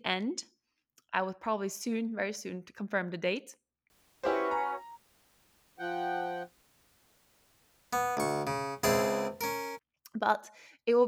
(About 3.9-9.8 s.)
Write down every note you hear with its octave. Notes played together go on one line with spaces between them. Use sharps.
C#4 E4 F#4 G4 B4 C5
A#5
F3 F#5 G5
B3
D2 C#6
C#3
C#2 C4 E4 G#4 A5 C6
C#4 A#4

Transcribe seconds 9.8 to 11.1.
but it will